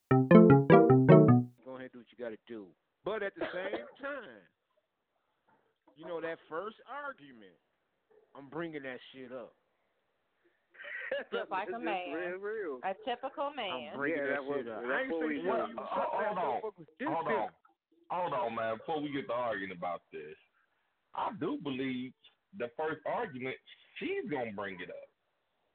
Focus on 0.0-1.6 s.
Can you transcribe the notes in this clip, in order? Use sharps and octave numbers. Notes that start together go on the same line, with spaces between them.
C3
F3 A3
C#3
E3 G3 A#3
C3
D#3 F#3 A3
B2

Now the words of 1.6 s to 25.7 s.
Go ahead and do what you got to do. But at the same time, you know that first argument, I'm bringing that shit up. Just like a It's just man. Real, real. A typical I'm man. bringing Yeah, that, that was- shit up. that's I ain't what we you do. Well, hold on. Hold on. Hold on, man. Before we get to arguing about this, I do believe the first argument, she's going to bring it up.